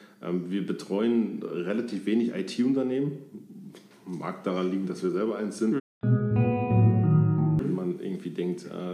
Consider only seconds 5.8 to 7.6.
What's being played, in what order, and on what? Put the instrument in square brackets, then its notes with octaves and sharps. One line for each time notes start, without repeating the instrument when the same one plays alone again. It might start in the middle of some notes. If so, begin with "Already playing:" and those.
[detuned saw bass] B2 [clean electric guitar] G#3
[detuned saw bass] A2
[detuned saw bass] A#2 [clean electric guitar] B3
[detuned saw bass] A2 [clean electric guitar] F#3
[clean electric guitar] D#3
A2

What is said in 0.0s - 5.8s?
Ähm, wir betreuen relativ wenig IT-Unternehmen. Mag daran liegen, dass wir selber eins sind mhm.